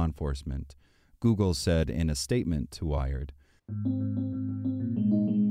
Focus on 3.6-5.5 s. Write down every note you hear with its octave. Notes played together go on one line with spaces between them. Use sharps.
G#2
C4
G#2
C4
G#2
G#2
C4
A#2
G#3
D#4
G#3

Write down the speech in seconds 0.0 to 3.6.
enforcement, Google said in a statement to Wired.